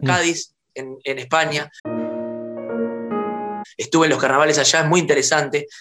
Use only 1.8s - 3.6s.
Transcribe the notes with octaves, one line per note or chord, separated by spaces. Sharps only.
A#2 A#3 D#4 D#5
C#5
A#3 A#4
G#3 G#4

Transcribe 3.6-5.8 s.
Estuve en los carnavales allá, es muy interesante.